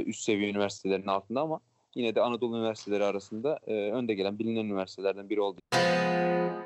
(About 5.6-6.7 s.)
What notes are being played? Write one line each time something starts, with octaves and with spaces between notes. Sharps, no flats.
F3 G#3 B3